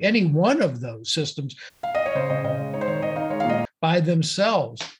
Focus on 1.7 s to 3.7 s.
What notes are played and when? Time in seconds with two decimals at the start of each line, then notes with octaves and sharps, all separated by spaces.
1.83 F5
1.95 D#5
2.06 C#5
2.15 C#3 C5
2.29 C#3 D#5
2.44 C#3 D#5
2.59 G#3
2.73 D#4 C#5
2.81 C5
2.88 D#3 C#5
3.02 D#3 D#5
3.16 D#4 F5
3.30 G#3 C#5
3.40 F5
3.45 A#2 D#5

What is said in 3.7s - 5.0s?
by themselves